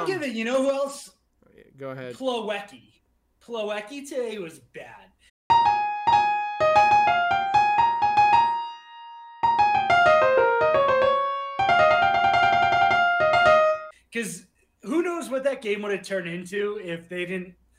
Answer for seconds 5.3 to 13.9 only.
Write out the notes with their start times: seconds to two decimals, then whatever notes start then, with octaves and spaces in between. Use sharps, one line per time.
5.50 A#5
5.65 G#5
6.07 A#5
6.13 G#5
6.60 D#5
6.76 G#5
6.91 G#5
7.07 F5
7.31 G5
7.54 G#5
7.78 A#5
8.02 G#5
8.17 G#5
8.33 A#5
9.43 A#5
9.59 G#5
9.75 G5
9.90 F5
10.06 D#5
10.22 C5
10.37 A#4
10.61 D#5
10.74 C#5
10.88 C5
11.02 C#5
11.59 G5
11.69 F5
11.79 D#5
11.91 F5
12.02 G5
12.14 F5
12.24 G5
12.33 F5
12.43 G5
12.53 F5
12.62 G5
12.72 F5
12.81 G5
12.91 F5
13.20 D#5
13.33 F5
13.46 D#5